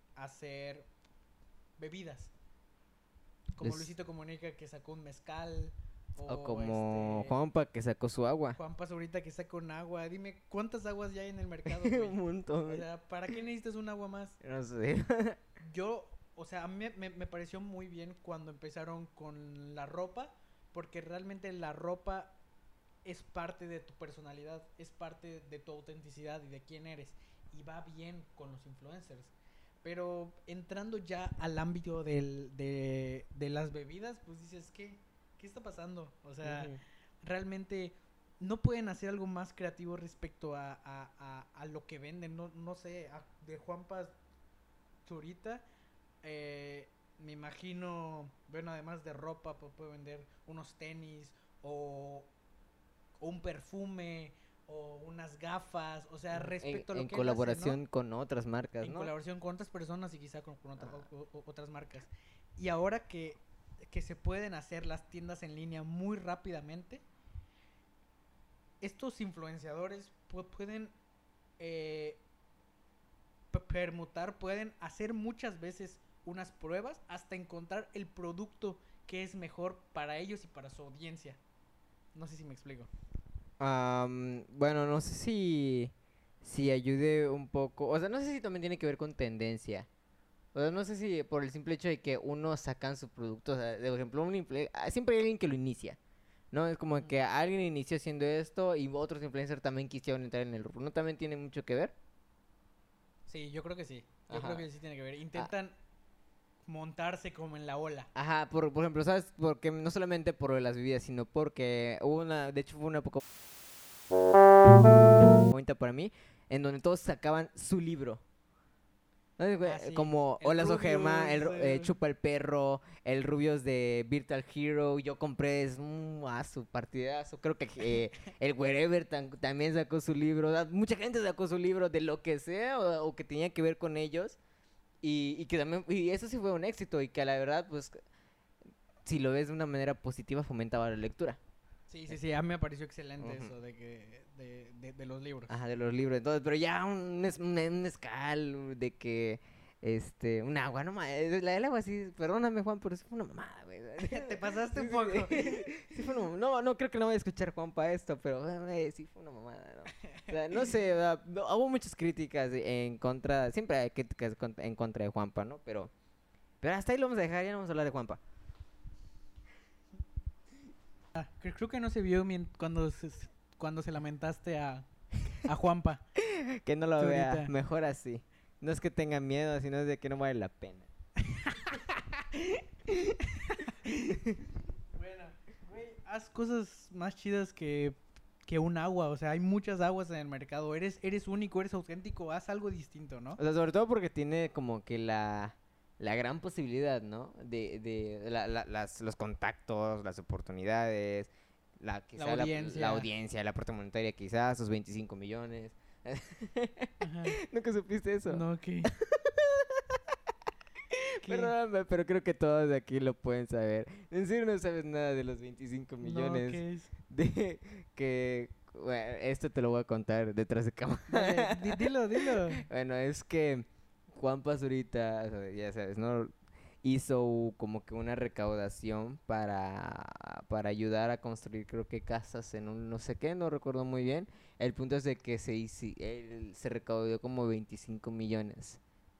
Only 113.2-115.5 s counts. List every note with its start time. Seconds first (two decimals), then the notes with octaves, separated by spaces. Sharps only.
114.11 F#2
114.33 G3
114.65 A#2 G#3 F#4
114.84 A3
115.21 F#3 A#3 A#4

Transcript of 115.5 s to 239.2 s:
bonita para mí, en donde todos sacaban su libro. Ah, sí, Como el Hola soy Germán, el, eh. Chupa el Perro, el Rubios de Virtual Hero, yo compré, es un ah, su partidazo. Creo que eh, el Wherever tan- también sacó su libro. o sea, Mucha gente sacó su libro de lo que sea o, o que tenía que ver con ellos. Y, y que también, y eso sí fue un éxito y que a la verdad, pues, si lo ves de una manera positiva, fomentaba la lectura. Sí, sí, sí, a mí me pareció excelente eso de que de, de, de los libros. Ajá, de los libros. Entonces, pero ya un, es- un, un escal de que, este, un agua, no mames, la del agua sí, perdóname Juan, pero sí fue una mamada, güey. Te pasaste un poco. Sí fue una no, no creo que no vaya a escuchar Juan para esto, pero eh, sí fue una mamada, ¿no? O sea, no sé, no- hubo muchas críticas en contra, siempre hay críticas en contra de Juanpa, ¿no? Pero, pero hasta ahí lo vamos a dejar, ya no vamos a hablar de Juanpa. Creo, que no se vio cuando se, cuando se lamentaste a, a Juanpa. Que no lo Tú vea, ahorita. mejor así. No es que tenga miedo, sino es de que no vale la pena. Bueno, güey, haz cosas más chidas que, que un agua. O sea, hay muchas aguas en el mercado. Eres, eres único, eres auténtico, haz algo distinto, ¿no? O sea, sobre todo porque tiene como que la, la gran posibilidad, ¿no? De, de la- la- las, los contactos, las oportunidades, la, quizá la, audiencia. la audiencia, la parte monetaria, quizás, sus 25 millones. Ajá. ¿Nunca supiste eso? No, ¿qué? ¿Qué? Perdóname, pero creo que todos de aquí lo pueden saber. En serio no sabes nada de los 25 No, millones. ¿qué es? De que... bueno, esto te lo voy a contar detrás de cámara. Dilo, dilo. Bueno, es que Juan Pazurita, ya sabes, ¿no? Hizo como que una recaudación para, para ayudar a construir, creo que casas en un no sé qué, no recuerdo muy bien. El punto es de que se, hizo, él se recaudó como 25 millones,